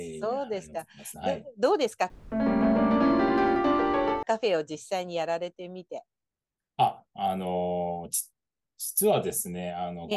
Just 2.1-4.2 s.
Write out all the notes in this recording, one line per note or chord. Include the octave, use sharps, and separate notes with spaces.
A3
C#4
G3 A#3
A3 C#4
A#3 D4
A#3 D4
C#4 E4
F4
G4
F4
G4
F4
G4
D4 F4
G4 A#4
A4 C#5
A4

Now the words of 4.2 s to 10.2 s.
カフェを実際にやられてみて。あ、あのーち実はですね、あの、ええ。